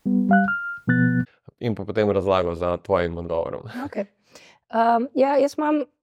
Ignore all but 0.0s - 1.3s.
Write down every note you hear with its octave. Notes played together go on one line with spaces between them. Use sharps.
G3 B3
G3 F5 F#6
F6
B2 F3 B3 F#6 A6